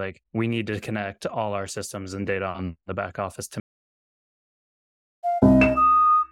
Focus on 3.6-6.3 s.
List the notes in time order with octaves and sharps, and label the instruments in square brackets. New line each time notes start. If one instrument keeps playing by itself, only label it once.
[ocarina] F5
[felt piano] C2 [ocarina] D#5
[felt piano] E7
[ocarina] D#6